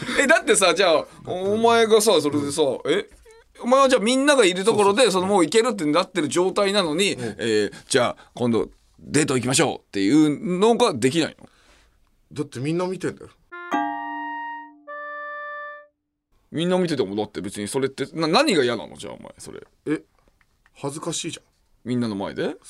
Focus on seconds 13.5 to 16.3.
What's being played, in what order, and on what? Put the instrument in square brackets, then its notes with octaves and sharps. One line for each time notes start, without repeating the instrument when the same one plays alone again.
[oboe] F4
[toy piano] D4 F5 D6 [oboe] A#5
[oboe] D5